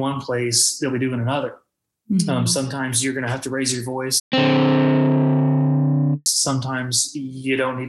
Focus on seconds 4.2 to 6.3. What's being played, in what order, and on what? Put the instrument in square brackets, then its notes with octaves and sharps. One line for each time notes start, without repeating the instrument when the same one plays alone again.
[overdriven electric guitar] D3 C4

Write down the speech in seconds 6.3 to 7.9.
Sometimes you don't need